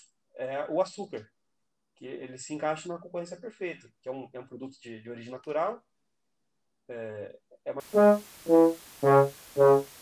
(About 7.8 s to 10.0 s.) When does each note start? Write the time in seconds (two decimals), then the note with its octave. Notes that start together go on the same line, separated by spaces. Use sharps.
7.94 G#3
8.48 E3
9.04 C#3
9.57 C#3